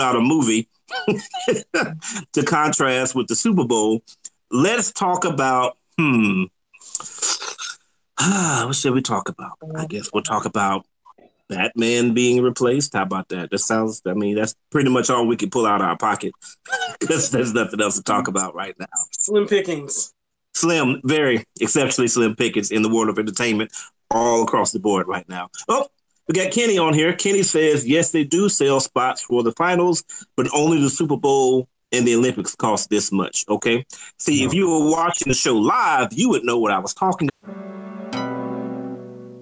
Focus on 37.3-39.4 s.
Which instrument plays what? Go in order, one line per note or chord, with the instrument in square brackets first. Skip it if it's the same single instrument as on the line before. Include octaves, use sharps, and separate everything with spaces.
[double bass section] F#3 G3 A3
[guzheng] B2 B5 [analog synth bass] C4